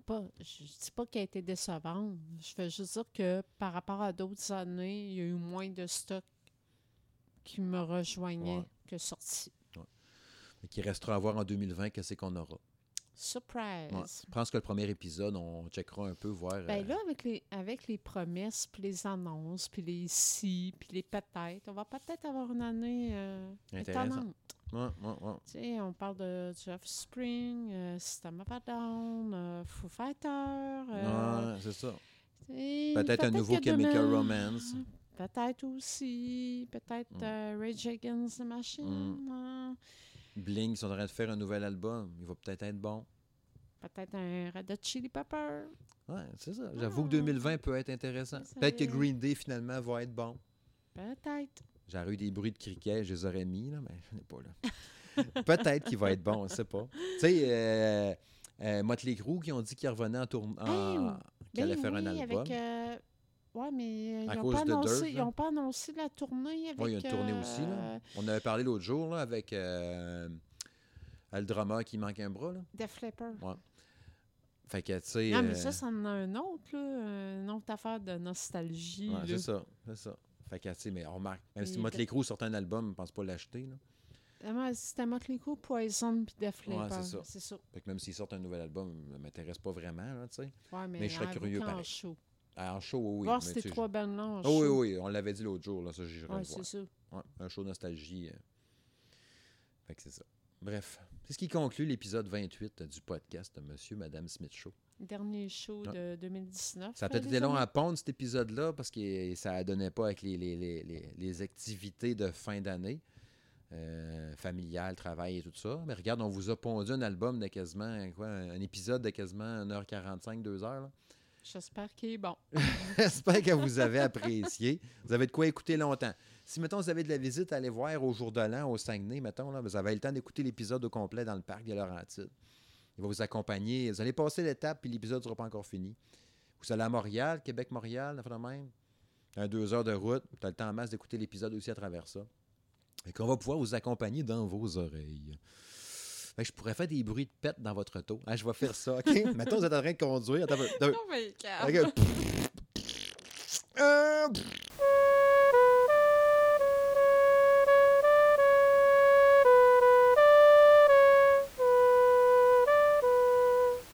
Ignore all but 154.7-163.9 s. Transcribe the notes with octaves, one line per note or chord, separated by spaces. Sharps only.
C#5
B4
D5
C#5
C#5
C#5
D5
C#5
B4
B4
D5
C#5
B4
D5
B4